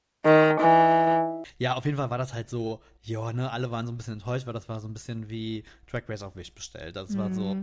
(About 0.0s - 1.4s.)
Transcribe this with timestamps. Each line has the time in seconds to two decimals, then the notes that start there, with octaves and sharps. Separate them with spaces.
0.25 D#3
0.61 E3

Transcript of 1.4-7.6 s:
Ja, auf jeden Fall war das halt so, ja, ne, alle waren so ein bisschen enttäuscht, weil das war so ein bisschen wie Track Race auf Wish bestellt. Das war so, Mhm.